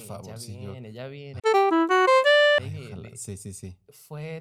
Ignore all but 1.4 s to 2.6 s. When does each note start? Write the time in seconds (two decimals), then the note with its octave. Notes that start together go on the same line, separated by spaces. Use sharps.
1.45 A4
1.54 G4
1.71 E4
1.90 F#4
2.07 C5
2.25 D5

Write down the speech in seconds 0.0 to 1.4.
favor. Ya sí, yo- viene, ya viene,